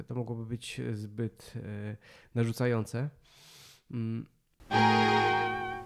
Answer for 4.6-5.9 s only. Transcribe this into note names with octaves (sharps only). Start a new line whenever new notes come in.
A2 F#4 G#4 A#4 G5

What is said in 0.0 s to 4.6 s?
to mogłoby być zbyt narzucające. Mm,